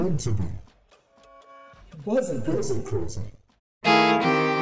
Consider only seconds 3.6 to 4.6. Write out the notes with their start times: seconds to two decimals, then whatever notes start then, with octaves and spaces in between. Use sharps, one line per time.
3.84 D#3 A3 E4 G#4 F5
4.19 D#3 C4 G4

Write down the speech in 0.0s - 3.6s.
Had to be. It wasn't Wasn't crazy.